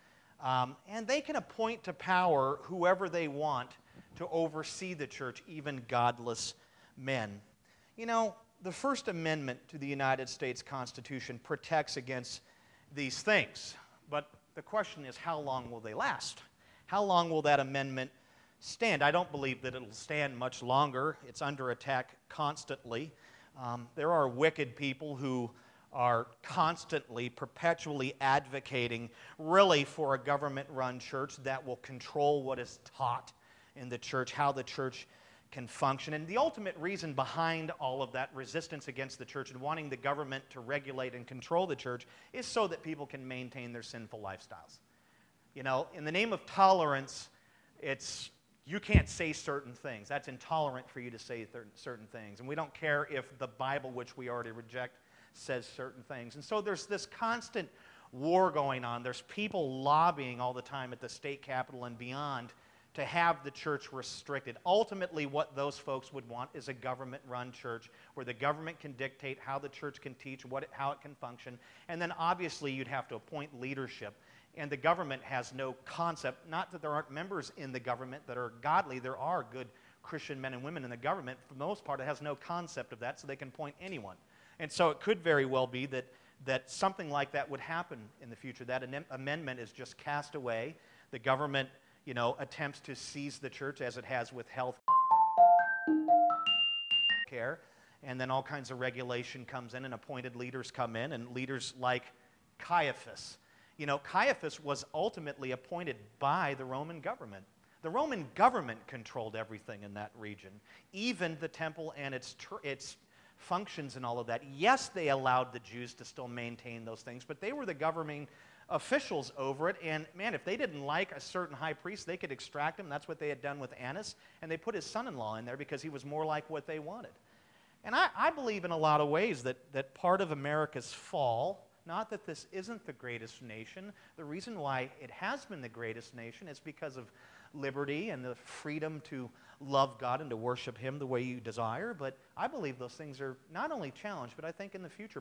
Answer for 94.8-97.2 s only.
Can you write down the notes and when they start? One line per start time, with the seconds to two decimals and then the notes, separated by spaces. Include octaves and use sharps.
94.88 C6
95.11 A5
95.38 F5
95.59 G6
95.87 D#4
96.08 F5
96.30 E6
96.47 F7
96.91 F7
97.10 A#6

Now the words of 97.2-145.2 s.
care. And then all kinds of regulation comes in, and appointed leaders come in, and leaders like Caiaphas. You know, Caiaphas was ultimately appointed by the Roman government. The Roman government controlled everything in that region, even the temple and its, its functions and all of that. Yes, they allowed the Jews to still maintain those things, but they were the governing officials over it. And man, if they didn't like a certain high priest, they could extract him. That's what they had done with Annas. And they put his son in law in there because he was more like what they wanted. And I, I, believe in a lot of ways that, that part of America's fall, not that this isn't the greatest nation, the reason why it has been the greatest nation is because of liberty and the freedom to love God and to worship Him the way you desire. But I believe those things are not only challenged, but I think in the future,